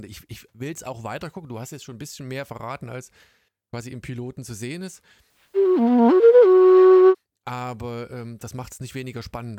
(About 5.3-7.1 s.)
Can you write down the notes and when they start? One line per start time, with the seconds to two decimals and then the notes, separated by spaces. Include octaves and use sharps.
5.55 G4
5.66 F#4
5.77 A#3
5.88 B3
5.99 A#3
6.10 F#4
6.21 A#4
6.33 B4
6.44 F#4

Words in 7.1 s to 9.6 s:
Aber ähm, das macht es nicht weniger spannend.